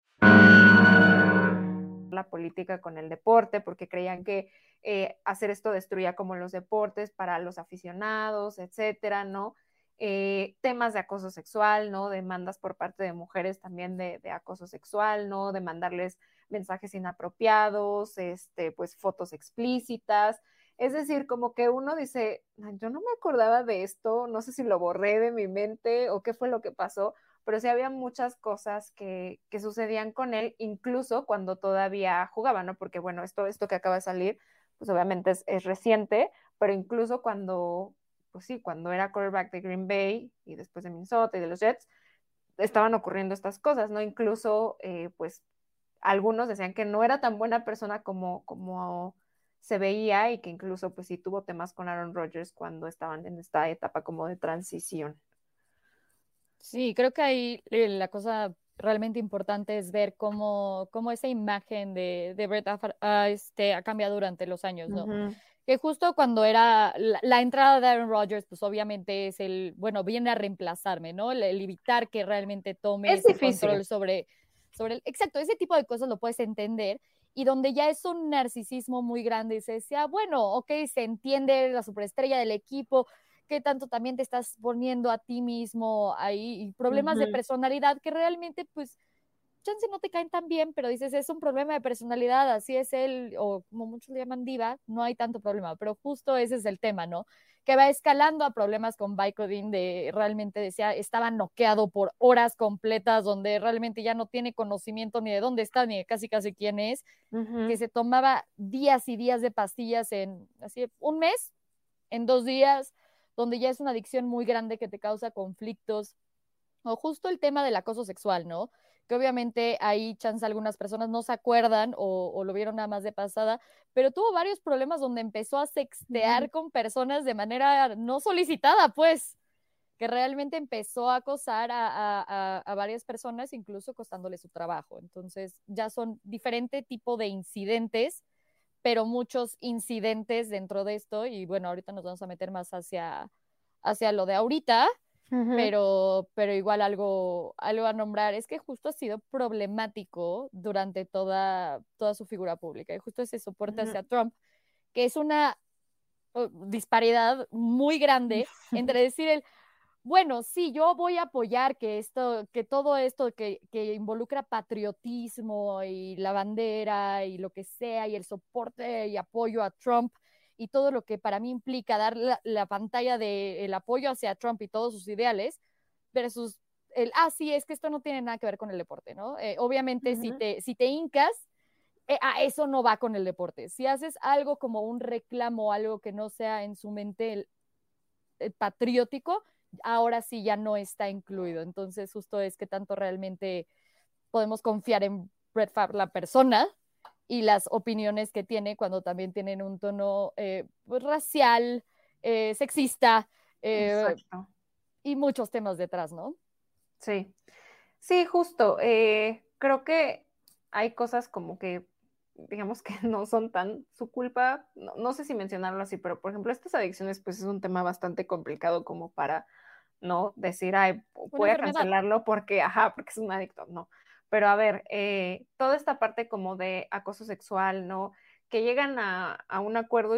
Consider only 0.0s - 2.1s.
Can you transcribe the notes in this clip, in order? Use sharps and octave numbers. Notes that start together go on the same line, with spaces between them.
G#2 D#3 F#3 G3 A3 F#6